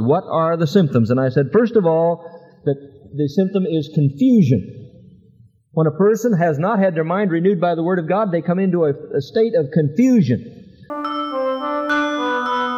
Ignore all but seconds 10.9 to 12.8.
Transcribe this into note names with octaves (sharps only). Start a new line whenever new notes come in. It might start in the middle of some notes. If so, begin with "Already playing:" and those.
Already playing: D4
E6
C4
D4
D4 F#6
B3
B3 E6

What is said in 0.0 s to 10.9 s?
What are the symptoms? And I said, first of all, that the symptom is confusion. When a person has not had their mind renewed by the Word of God, they come into a, a state of confusion.